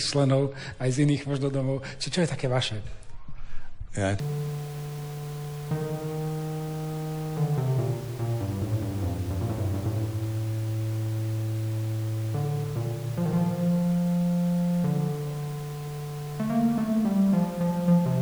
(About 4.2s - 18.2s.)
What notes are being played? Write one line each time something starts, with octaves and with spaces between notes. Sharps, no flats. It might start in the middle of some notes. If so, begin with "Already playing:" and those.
Already playing: D3
D#3
D3
C3
A#2
A#2
G2
A2
G2
F2
G2
A#2
A2
G2
G2
A2
D3
A#2
F3
D#3
F3
D3
A3
A#3
A3
G3
F3
F3
F3
C3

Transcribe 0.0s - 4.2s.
členov aj z iných možno domov? Či čo je také vaše? Ja aj